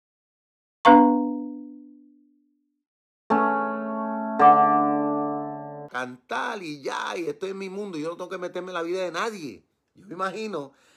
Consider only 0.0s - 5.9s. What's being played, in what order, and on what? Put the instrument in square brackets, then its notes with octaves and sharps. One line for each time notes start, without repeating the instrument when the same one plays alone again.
[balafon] B3 D4 B4 F5 A#5 C#6
[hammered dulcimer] A3 C#4
D3 D6